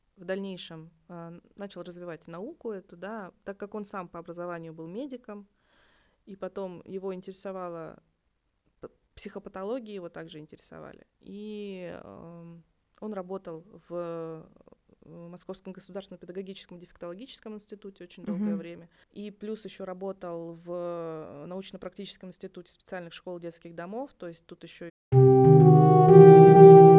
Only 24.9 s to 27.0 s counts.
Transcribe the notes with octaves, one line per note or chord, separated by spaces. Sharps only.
C3 G4
D#3
D#3 F#4
E3 G4
F#3
E3 G4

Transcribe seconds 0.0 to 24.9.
в дальнейшем э, начал развивать науку эту, да, так как он сам по образованию был медиком, и потом его интересовала психопатология, его также интересовали. И э, он работал в Московском государственном педагогическом дефектологическом институте очень долгое mm-hmm. время. И плюс еще работал в научно-практическом институте специальных школ детских домов, то есть тут еще